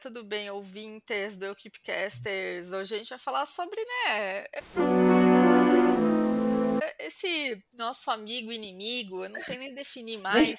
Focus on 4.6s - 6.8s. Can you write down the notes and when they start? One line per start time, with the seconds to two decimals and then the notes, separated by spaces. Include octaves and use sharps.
4.76 F#3 B3 D4 F4
5.08 F#4
5.40 F4
5.70 F4
6.02 E3 A3 C4 D#4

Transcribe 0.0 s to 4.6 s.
Tudo bem, ouvintes do Equipcasters? Hoje a gente vai falar sobre, né,